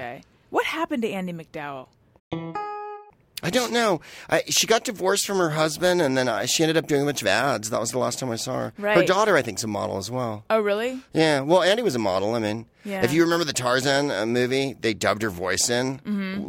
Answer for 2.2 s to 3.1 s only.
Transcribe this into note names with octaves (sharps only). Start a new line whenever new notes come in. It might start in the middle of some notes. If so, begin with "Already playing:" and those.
E3
G#4